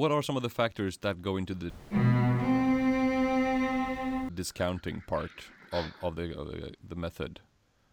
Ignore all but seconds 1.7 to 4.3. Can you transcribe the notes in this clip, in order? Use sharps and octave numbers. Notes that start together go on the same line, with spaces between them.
B2
C4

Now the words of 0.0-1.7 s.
what are some of the factors that go into the